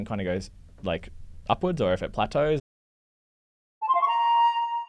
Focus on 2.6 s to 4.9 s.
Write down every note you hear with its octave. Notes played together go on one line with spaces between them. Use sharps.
A5
C6
F5
C#6
A#5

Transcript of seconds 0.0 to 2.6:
kind of goes like upwards or if it plateaus